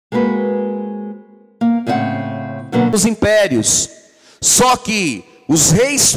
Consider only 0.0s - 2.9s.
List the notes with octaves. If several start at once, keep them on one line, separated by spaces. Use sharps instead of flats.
G#3 A#3 C4 F#4 B4
A#3
A2 C#3 C4 D#5 F#5
B2 D3 F#3 A#3 B3